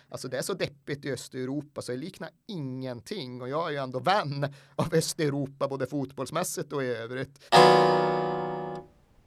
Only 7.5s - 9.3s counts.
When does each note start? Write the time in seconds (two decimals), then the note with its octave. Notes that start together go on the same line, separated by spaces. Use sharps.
7.53 A#2 D#3 F#3 B3 C6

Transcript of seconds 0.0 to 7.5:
Alltså det är så deppigt i Östeuropa så det liknar ingenting och jag är ju ändå vän av Östeuropa både fotbollsmässigt och i övrigt.